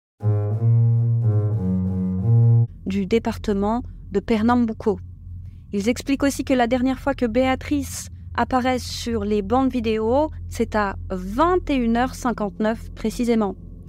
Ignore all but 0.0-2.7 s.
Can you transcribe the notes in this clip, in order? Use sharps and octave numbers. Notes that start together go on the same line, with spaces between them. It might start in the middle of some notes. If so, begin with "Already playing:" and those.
G#2
A#2
G#2
F#2
F#2
A#2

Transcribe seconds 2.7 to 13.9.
du département de Pernambuco. Ils expliquent aussi que la dernière fois que Béatrice apparaît sur les bandes vidéo, c'est à 21h59 précisément.